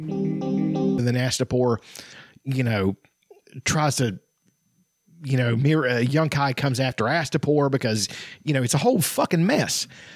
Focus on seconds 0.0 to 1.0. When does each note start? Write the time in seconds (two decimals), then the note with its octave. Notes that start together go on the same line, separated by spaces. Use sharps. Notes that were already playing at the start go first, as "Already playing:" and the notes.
Already playing: D#3
0.08 G3 C4 G4
0.25 D#3
0.41 G3 C4 G4
0.57 D#3
0.74 G3 C4 G4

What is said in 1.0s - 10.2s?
And then Astapor, you know, tries to, you know, Mir- uh, Yunkai comes after Astapor because you know it's a whole fucking mess.